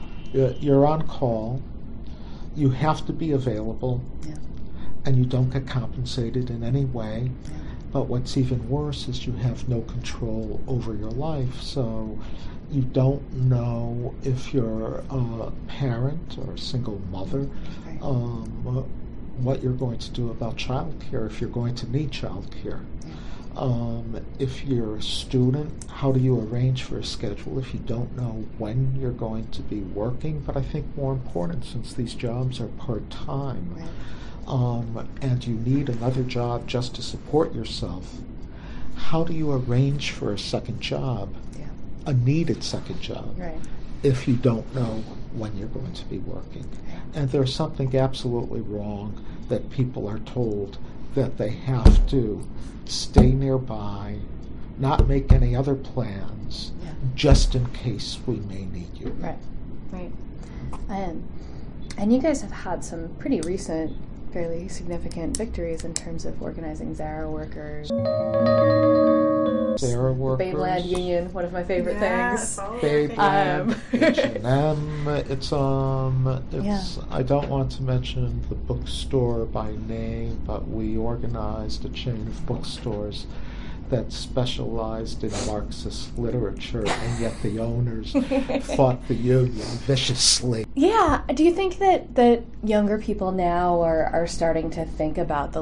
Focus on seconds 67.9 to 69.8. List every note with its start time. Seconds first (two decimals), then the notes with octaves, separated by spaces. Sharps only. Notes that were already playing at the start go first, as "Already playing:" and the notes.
Already playing: A#3 C#5
67.98 A2
68.05 D#5
68.20 A2
68.34 C#5
68.40 A#3
68.46 D#5
68.58 D#4 C#5
68.70 D#5
68.83 D#4 C#5
68.95 D#5
69.03 A#3 C#5
69.25 A#3
69.46 A3 C5